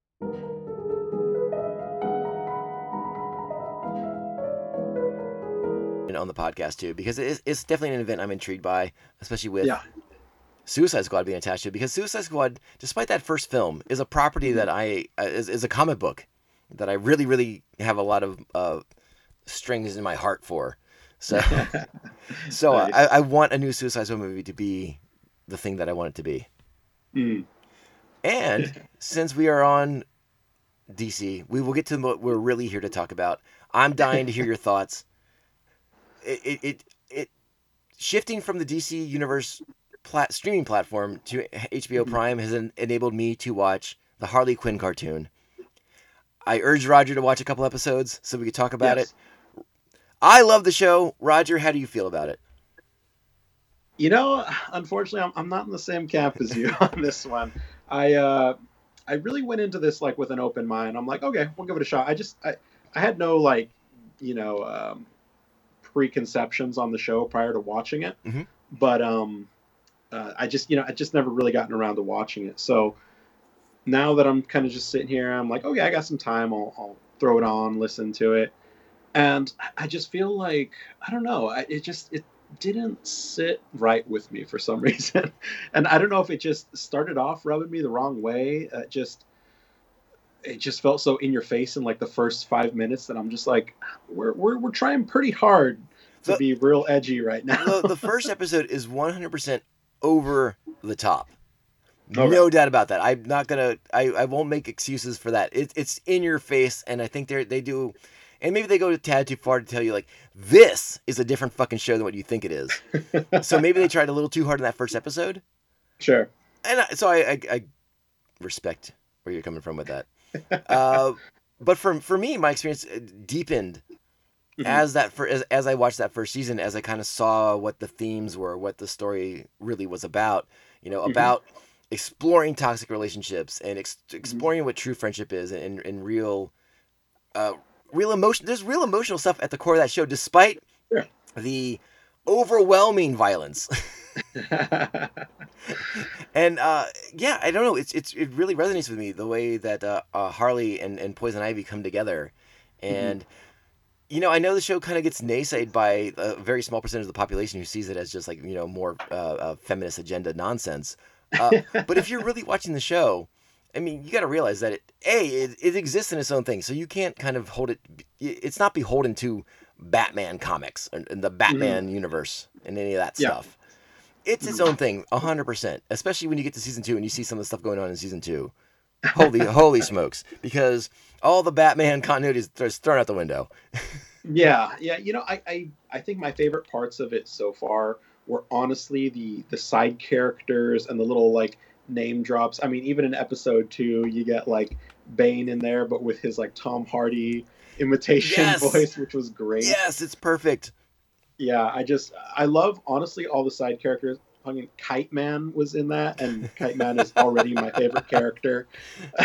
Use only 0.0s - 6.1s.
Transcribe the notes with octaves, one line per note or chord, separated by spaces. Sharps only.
D#3 G3 B3 A#4
A#4
A4
G#4
A4
D#3 G3 B3 G#4
B4
D#5
E5
F5
D#3 G3 B3 F#5
A#5
B5
D#3 G3 B3 A#5
A#5
B5
B5
A#5
D#5
E5
E3 G#3 B3 F5
E5
F5
C#5
D5
E3 G#3 B3 C#5
B4
A#4
G#4
E3 G#3 B3 A#4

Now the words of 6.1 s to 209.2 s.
it on the podcast too, because it's, it's definitely an event I'm intrigued by, especially with yeah, Suicide Squad being attached to it. Because Suicide Squad, despite that first film, is a property that I uh, is, is a comic book that I really really have a lot of uh, strings in my heart for. So so Nice. I, I want a new Suicide Squad movie to be the thing that I want it to be. Mm. And since we are on DC, we will get to what we're really here to talk about. I'm dying to hear your thoughts. It, it, it, it shifting from the DC Universe plat- streaming platform to HBO Prime has en- enabled me to watch the Harley Quinn cartoon. I urged Roger to watch a couple episodes so we could talk about Yes. it. I love the show. Roger, how do you feel about it? You know, unfortunately, I'm, I'm not in the same camp as you on this one. I uh, I really went into this like with an open mind. I'm like, okay, we'll give it a shot. I just I, I had no like, you know, um, preconceptions on the show prior to watching it. Mhm. But um, uh, I just you know I just never really gotten around to watching it. So now that I'm kind of just sitting here, I'm like, oh yeah, I got some time. I'll, I'll throw it on, listen to it, and I just feel like I don't know. I, it just it didn't sit right with me for some reason, and I don't know if it just started off rubbing me the wrong way. Uh, just it just felt so in your face in like the first five minutes that I'm just like, we're we're, we're trying pretty hard to The- be real edgy right now. the, the first episode is 100% over the top. Okay. No doubt about that. I'm not gonna. I, I won't make excuses for that. It, it's in your face, and I think they they do, and maybe they go a tad too far to tell you like this is a different fucking show than what you think it is. so maybe they tried a little too hard in that first episode, sure. and I, so I, I I respect where you're coming from with that. Uh, but for for me, my experience uh, deepened Mhm. as that for as, as I watched that first season, as I kind of saw what the themes were, what the story really was about, you know, Mhm. about exploring toxic relationships and ex- exploring what true friendship is and, and real, uh, real emotion. There's real emotional stuff at the core of that show, despite the overwhelming violence. and uh, yeah, I don't know. It's it's it really resonates with me the way that uh, uh, Harley and, and Poison Ivy come together, and you know I know the show kind of gets naysayed by a very small percentage of the population who sees it as just like you know more uh, uh, feminist agenda nonsense. Uh, but if you're really watching the show, I mean, you got to realize that it a it, it exists in its own thing, so you can't kind of hold it. It's not beholden to Batman comics and, and the Batman universe and any of that Yeah. stuff. It's its own thing, hundred percent. Especially when you get to season two and you see some of the stuff going on in season two. Holy, holy smokes! Because all the Batman continuity is thrown out the window. Yeah, yeah. You know, I, I, I think my favorite parts of it so far were honestly the the side characters and the little like name drops. I mean, even in episode two, you get like Bane in there, but with his like Tom Hardy imitation Yes! voice, which was great. Yes, it's perfect. Yeah, I just I love honestly all the side characters. I mean, Kite Man was in that, and Kite Man is already my favorite character.